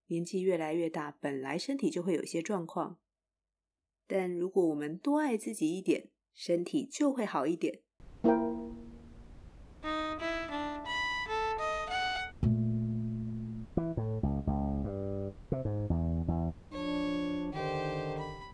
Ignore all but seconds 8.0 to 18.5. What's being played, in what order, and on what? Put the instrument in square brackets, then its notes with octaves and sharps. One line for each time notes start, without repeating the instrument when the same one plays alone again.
[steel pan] A#3 E4 A#4 C5 G5
[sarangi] D#4
E4
D4
B5
A4
D#5
F#5
[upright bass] A#2 A3
[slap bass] E3
A2
C#2
C#2
G2
C3
G#2
E2
E2
[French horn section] F3 D4 [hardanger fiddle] C#5
[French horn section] D3 D#3 [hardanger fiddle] G4 C5
[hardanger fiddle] B5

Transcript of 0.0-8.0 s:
年纪越来越大，本来身体就会有些状况。但如果我们多爱自己一点，身体就会好一点，